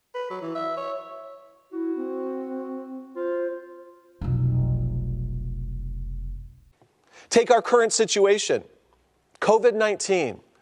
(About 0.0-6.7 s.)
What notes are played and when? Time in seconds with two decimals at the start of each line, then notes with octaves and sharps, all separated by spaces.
0.15 B4
0.30 F#3
0.41 E3
0.55 E5
0.77 C#5
1.72 E4 F#4
1.96 C4
3.16 F4 C5
4.21 F1 B1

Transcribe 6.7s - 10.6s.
Take our current situation COVID 19.